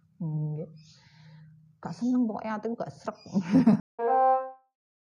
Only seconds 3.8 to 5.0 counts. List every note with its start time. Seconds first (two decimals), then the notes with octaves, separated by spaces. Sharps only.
3.99 A#3
4.08 C4